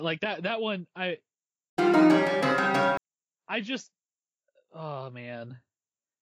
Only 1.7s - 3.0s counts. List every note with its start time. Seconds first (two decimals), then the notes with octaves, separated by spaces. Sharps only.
1.78 G3 F4
1.93 F2 D#4
2.10 G3 C#4
2.26 G3
2.42 C#3 C4
2.58 G3
2.74 C#3 C#4